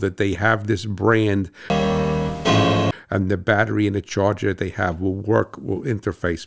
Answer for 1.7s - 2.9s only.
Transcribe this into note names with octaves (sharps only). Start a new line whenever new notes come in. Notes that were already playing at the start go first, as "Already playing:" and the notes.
Already playing: D#2 D#3 G3 A#3 C#4
A1 G#2 F3 A3 C#4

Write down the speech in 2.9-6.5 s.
and the battery and the charger that they have will work, will interface.